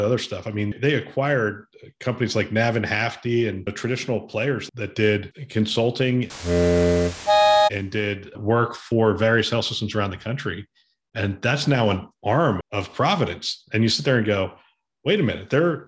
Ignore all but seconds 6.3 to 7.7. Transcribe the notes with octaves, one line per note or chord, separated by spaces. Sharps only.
F2
D#5 G#5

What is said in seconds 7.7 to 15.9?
and did work for various health systems around the country. And that's now an arm of Providence. And you sit there and go, wait a minute, they're